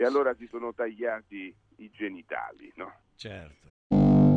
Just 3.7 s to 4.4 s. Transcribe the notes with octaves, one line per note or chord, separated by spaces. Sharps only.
G1